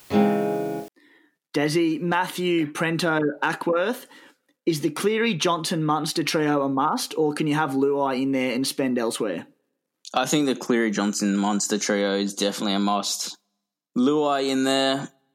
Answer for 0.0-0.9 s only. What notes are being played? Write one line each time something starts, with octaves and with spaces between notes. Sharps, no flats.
C#3 E3 G#3 C4 D#4